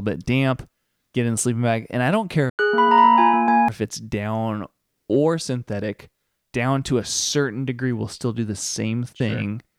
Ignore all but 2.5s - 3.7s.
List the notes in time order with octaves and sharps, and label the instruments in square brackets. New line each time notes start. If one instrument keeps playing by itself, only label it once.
[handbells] G#4 F#6
A#3 B5
A#3 A#5
B5
A#3
F4 G#5
A#3
A#3 G#5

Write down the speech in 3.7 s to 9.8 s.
if it's down or synthetic, down to a certain degree will still do the same thing.